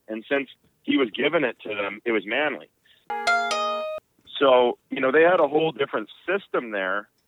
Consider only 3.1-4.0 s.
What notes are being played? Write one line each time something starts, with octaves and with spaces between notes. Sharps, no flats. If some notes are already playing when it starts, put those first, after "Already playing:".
Already playing: A#3 G#4
F5
D#5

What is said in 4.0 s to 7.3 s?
So you know they had a whole different system there